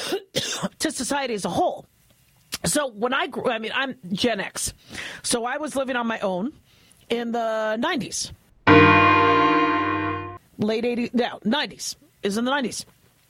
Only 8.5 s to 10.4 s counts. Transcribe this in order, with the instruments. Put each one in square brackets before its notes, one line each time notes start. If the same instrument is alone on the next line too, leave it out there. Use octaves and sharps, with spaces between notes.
[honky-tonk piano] G2 D#3 [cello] F4